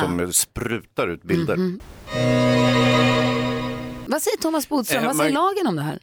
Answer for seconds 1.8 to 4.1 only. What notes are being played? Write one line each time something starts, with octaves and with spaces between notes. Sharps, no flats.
B2 D#3 C5 C#5 D#5 B5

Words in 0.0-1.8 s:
som sprutar ut bilder. Mhm.